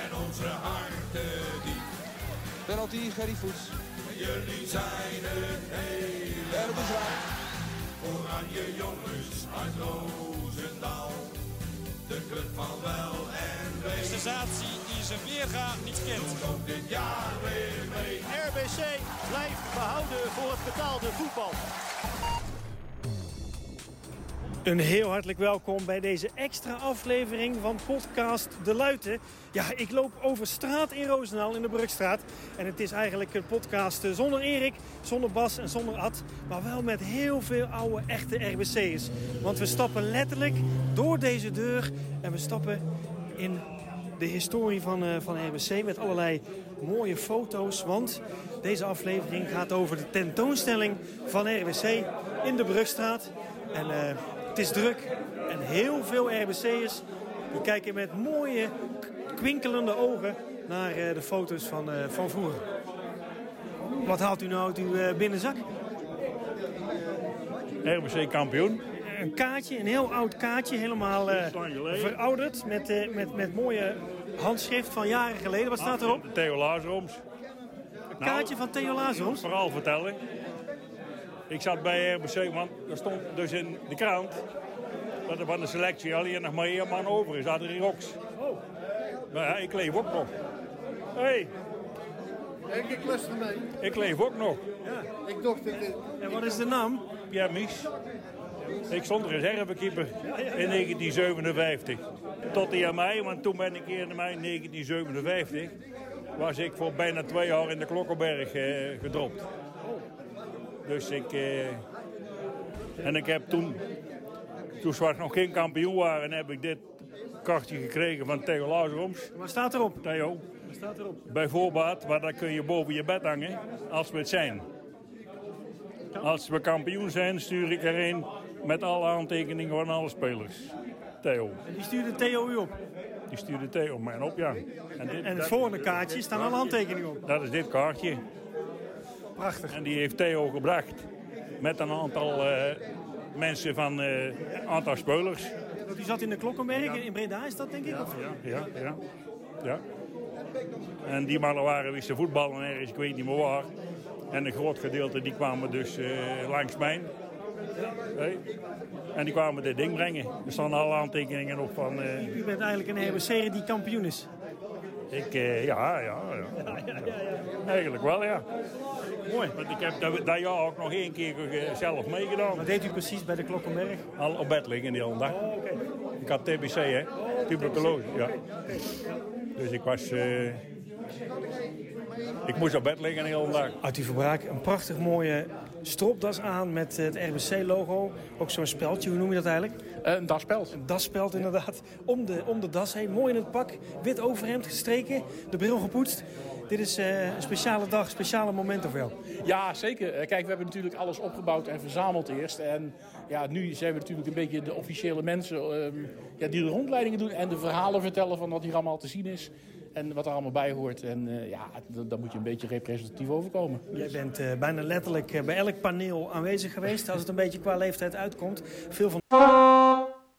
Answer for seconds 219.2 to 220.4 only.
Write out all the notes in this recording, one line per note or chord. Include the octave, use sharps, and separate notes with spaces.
C4
C#4
C4